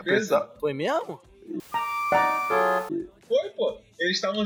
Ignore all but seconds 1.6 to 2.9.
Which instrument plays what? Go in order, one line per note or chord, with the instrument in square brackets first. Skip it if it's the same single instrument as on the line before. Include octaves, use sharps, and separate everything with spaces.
[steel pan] A#5 [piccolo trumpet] D6
[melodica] D#4 [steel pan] D5 [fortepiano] F#5 A#5
[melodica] F#3 F4 G#4 [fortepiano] A4